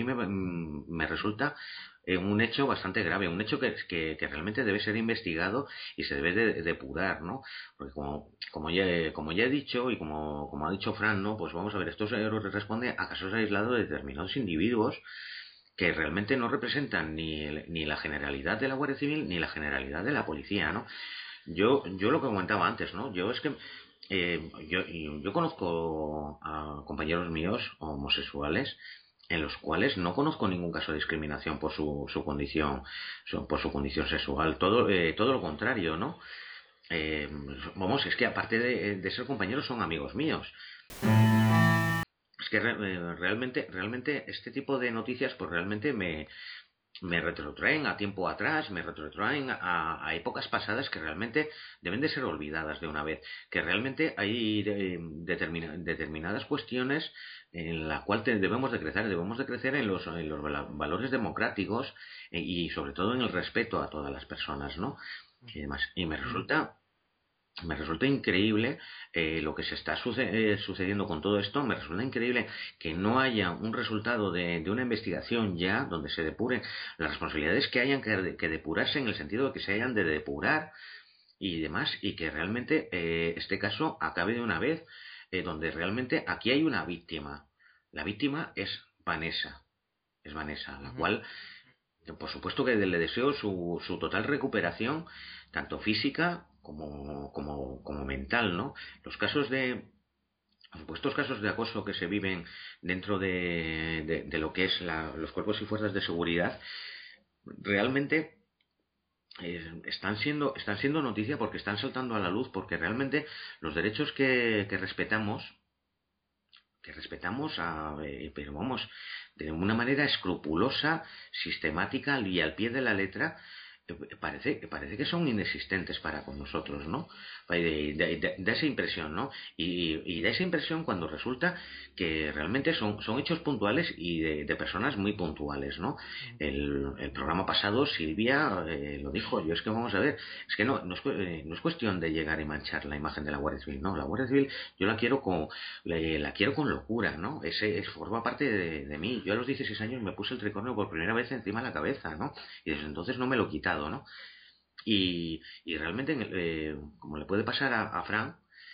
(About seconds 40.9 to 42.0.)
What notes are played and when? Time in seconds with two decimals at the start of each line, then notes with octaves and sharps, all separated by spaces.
41.02 A2
41.49 E3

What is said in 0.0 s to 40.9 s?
me, me resulta un hecho bastante grave, un hecho que, que, realmente debe ser investigado y se debe de, depurar, ¿no? Porque como, como, ya, como ya he dicho y como, como ha dicho Fran, ¿no? Pues vamos a ver, esto responde a casos aislados de determinados individuos que realmente no representan ni, ni la generalidad de la Guardia Civil ni la generalidad de la policía, ¿no? Yo, yo lo que comentaba antes, ¿no? Yo es que eh, yo, yo conozco a compañeros míos homosexuales en los cuales no conozco ningún caso de discriminación por su, su condición por su condición sexual. Todo eh, todo lo contrario no eh, vamos es que aparte de, ser compañeros son amigos míos.